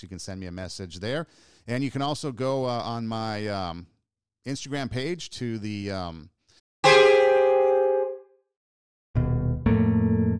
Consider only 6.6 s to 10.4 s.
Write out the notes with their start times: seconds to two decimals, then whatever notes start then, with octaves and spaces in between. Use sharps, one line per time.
6.84 G4 G#4 C5
9.15 D#1 B2
9.66 F2 A2 A3 A#3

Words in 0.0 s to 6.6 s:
You can send me a message there. And you can also go uh, on my um, Instagram page to the um,